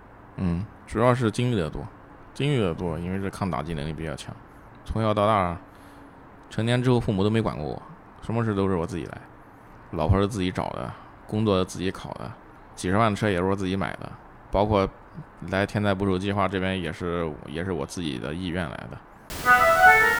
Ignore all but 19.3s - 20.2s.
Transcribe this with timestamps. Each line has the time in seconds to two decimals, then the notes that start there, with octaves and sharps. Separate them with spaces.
19.45 B3
19.60 E5
19.74 F#5
19.87 A4
20.02 A#4